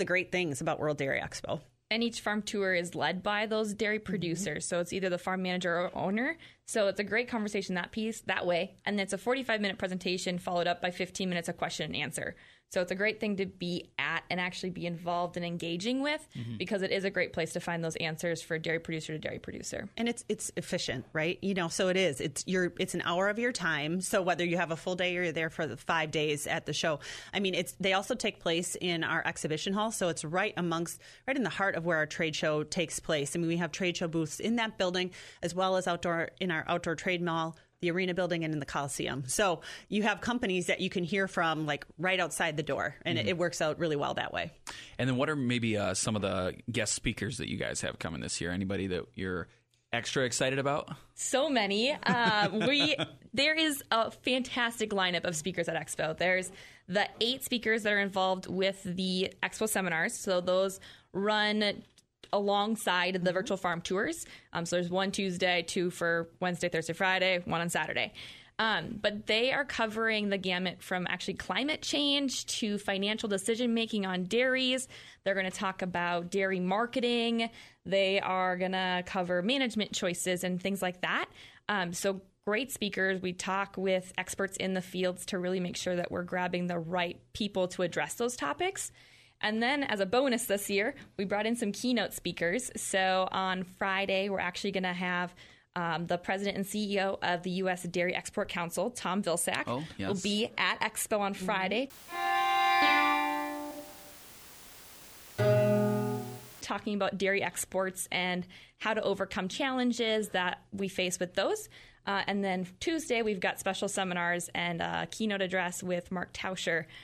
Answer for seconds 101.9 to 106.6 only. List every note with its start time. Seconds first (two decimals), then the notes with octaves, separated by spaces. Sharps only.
102.11 F4 G4
102.82 D4
105.38 B2 G#3